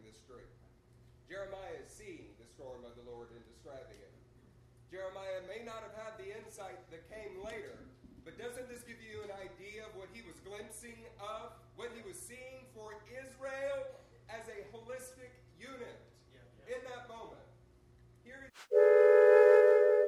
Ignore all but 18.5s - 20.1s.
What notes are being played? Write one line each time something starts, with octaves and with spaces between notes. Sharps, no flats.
G#4 A4 B4 D5